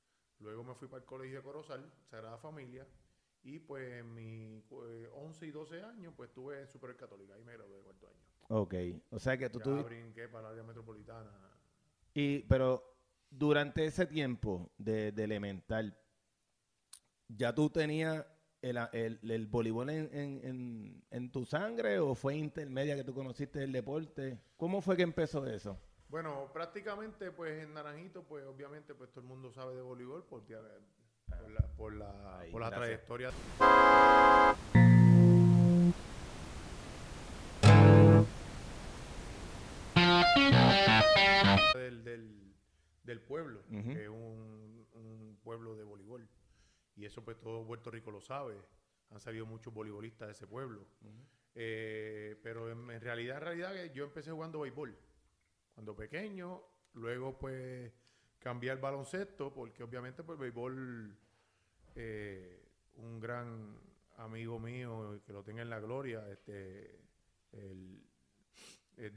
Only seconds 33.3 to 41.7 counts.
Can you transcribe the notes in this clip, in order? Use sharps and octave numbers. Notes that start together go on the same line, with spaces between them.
B3 C#4 E4 G#4 C5 C6
A#2 F3
G#2 D3 E3
F3
F5
C#4
B1
G3
A2
D#5
G3
G2
D#5